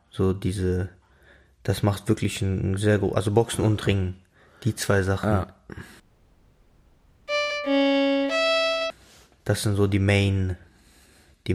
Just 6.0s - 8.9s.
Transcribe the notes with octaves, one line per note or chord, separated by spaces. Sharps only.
D5
C#4
E5